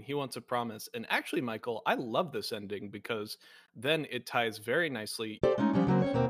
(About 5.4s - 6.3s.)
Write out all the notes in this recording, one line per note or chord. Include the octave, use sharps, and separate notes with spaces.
G4 A4 C5 D5
G#3 A3 C#4 D#4
F3 G3 C#4 D4
C#3 F#3 A#3 C4
C4 C#4 C#5
D#2 B2 A#3 C4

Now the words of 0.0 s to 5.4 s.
He wants a promise. And actually, Michael, I love this ending because then it ties very nicely.